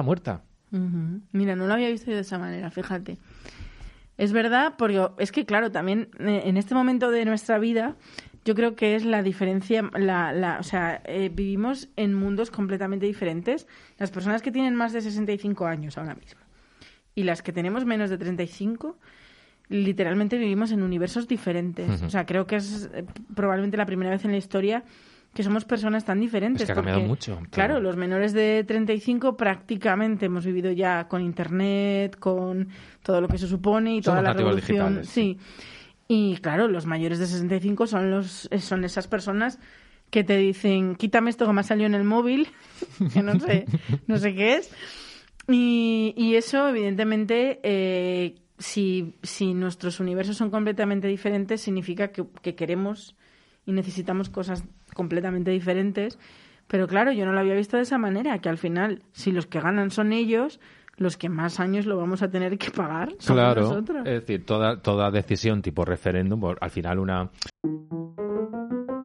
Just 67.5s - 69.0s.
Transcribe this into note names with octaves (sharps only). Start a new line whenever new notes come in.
D#3
E3
G#3
G#3
A3
A#3
B3
C4